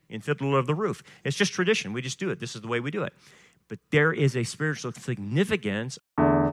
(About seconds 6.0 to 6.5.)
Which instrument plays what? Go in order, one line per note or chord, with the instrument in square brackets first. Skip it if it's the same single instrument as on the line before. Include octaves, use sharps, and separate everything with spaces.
[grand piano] E2 D3 A3